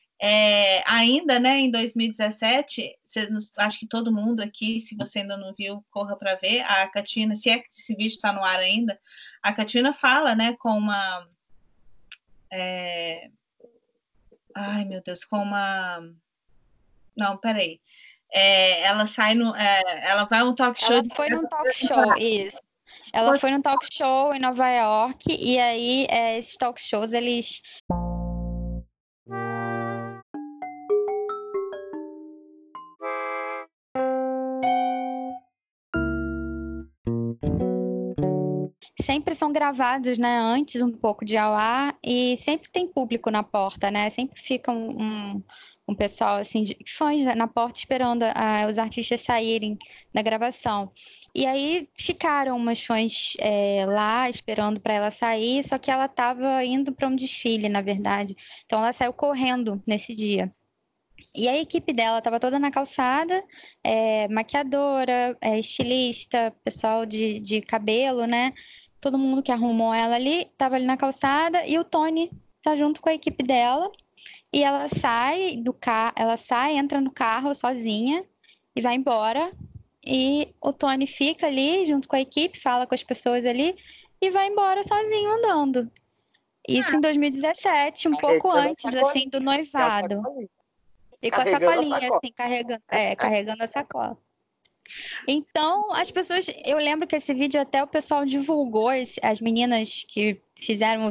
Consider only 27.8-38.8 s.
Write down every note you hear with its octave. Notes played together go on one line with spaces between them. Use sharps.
A#1 F3
A#2 G4
D4
F#5
G#4
G5
E6
G4
D5
D#4
C6
E4 G#4 C5 D6
C4 C5
F#5 G5
C#2 A#3 E4 F6
A#2
A1 F2 D3
F#3 B3
D3 F#3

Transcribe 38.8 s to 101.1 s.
sempre são gravados, né, antes um pouco de ao ar e sempre tem público na porta, né? Sempre fica um, um, um pessoal assim de fãs na porta esperando uh, os artistas saírem da gravação. E aí ficaram umas fãs é, lá esperando para ela sair, só que ela estava indo para um desfile, na verdade. Então ela saiu correndo nesse dia. E a equipe dela estava toda na calçada, é, maquiadora, é, estilista, pessoal de, de cabelo, né? Todo mundo que arrumou ela ali estava ali na calçada e o Tony tá junto com a equipe dela. E ela sai do carro, ela sai, entra no carro sozinha e vai embora. E o Tony fica ali junto com a equipe, fala com as pessoas ali e vai embora sozinho andando. Isso ah. em 2017, um pouco antes assim do noivado. E com a sacolinha, a assim, carregando, é, carregando a sacola. Então, as pessoas. Eu lembro que esse vídeo até o pessoal divulgou, esse, as meninas que fizeram o